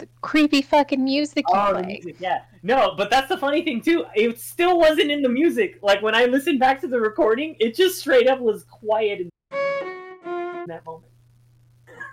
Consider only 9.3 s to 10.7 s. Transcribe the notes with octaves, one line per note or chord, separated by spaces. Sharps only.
C#5
F#4
F4